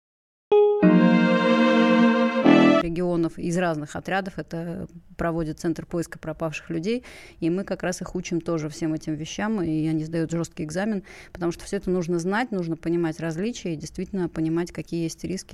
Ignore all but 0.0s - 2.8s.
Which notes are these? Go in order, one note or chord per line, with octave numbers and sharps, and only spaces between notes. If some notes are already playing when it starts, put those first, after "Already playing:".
G#4
F3 F#3 A#3 D#4 C5
E1 D4 D5 E5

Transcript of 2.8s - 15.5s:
регионов, из разных отрядов, отрядов, это проводит Центр поиска пропавших людей, и мы как раз их учим тоже всем этим вещам, и они сдают жесткий экзамен, потому что все это нужно знать, нужно понимать различия и действительно понимать, какие есть риски